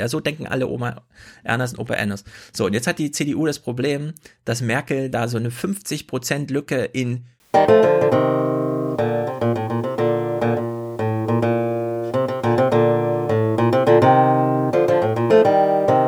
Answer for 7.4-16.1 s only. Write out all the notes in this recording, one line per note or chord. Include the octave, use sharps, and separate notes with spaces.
D#3 G3
F3 A3
D3 F3
D3
C3 D#3
A#2 D3
C3
A#2
A2
A#2
C3
A#2 D3
A#2 D3
A#2
A2
A#2
A#2
C3
C3
A#2 D3
C3
A#2 D3
A2
A#2
C3
A#2 D3
C3 D#3
D3 F3
D3 F3
A2
A#2
F3 A3
D#3 G3
C3 D#3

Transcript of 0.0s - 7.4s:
Ja, so denken alle Oma Ernst und Opa Ernst. So, und jetzt hat die CDU das Problem, dass Merkel da so eine 50% Lücke in